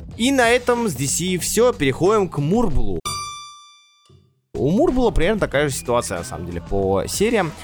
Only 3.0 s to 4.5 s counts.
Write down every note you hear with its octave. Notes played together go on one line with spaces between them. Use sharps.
D6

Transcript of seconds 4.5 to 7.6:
У Мурбула примерно такая же ситуация, на самом деле, по сериям.